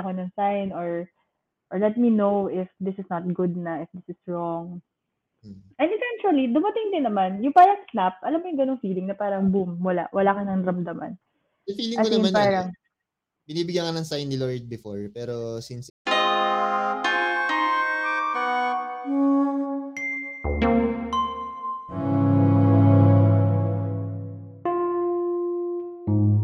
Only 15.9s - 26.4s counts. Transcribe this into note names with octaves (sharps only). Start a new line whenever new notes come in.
G#3 C4 F4 D#5
F5
F4 C5 G#5 C#6
D#4 C6
D6
B3 F#5 C#6
C#4
C7
D2
A#3 C4
C6
G#2 C#3 E3 F3 C#4
F4
G#2